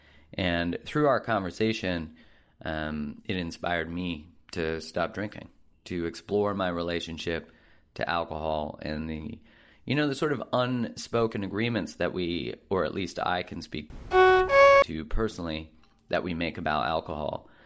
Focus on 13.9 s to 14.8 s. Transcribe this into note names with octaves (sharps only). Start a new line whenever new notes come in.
F#4
C#5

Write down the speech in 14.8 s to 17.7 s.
to personally, that we make about alcohol,